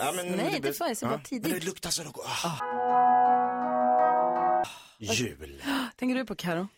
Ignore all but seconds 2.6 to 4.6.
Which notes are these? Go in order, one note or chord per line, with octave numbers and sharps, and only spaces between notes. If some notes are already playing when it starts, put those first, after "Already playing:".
Already playing: G#4 B4
B2
F#3 G#4 B4
B2
F#3 C#4
B2
F#3 D#4
B2
F3 D#4
F3
F3 D#4 F#4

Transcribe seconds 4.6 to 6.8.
Jul. Tänker du på Karo?